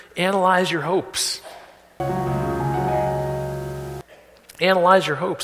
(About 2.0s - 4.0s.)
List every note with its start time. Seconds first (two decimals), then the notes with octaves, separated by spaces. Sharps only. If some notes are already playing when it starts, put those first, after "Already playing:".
Already playing: C#2 C#5 F#5
2.09 F#3
2.27 C#2
2.43 C#3
2.59 C#2 G#5
2.74 F#3 F#5
2.88 D#5 G#5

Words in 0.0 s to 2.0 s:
analyze your hopes.